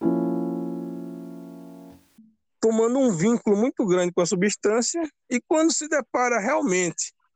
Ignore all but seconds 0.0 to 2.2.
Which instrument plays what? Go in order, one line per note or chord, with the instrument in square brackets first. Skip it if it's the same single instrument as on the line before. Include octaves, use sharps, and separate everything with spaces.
[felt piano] F3 A#3 C#4 E4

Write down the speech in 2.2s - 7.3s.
tomando um vínculo muito grande com a substância e quando se depara realmente